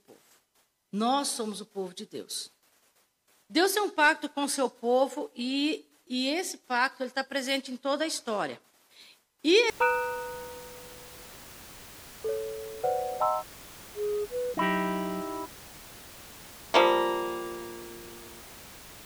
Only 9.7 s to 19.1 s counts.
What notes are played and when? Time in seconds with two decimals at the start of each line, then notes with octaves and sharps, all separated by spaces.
9.80 B4 A#5 D#6 F#6 D7 E7
12.24 A4 C#5
12.83 B4 C5 D5 F#5
13.20 D#5 F#5 G#5 A#5 C6 E6
13.96 G#4
14.31 B4
14.57 F#3 D#4 E4 G4
16.74 F3 G3 A#3